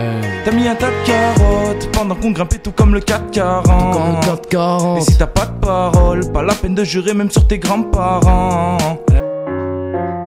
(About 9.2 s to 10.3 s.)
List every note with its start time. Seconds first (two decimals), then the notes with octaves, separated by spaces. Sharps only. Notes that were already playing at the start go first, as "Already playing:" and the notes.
Already playing: D#3 C#5
9.47 F#2
9.94 F3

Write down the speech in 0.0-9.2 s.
T'as mis un tas de carottes pendant qu'on grimpait tout comme le 440. Et si t'as pas de parole, pas la peine de jurer même sur tes grands-parents.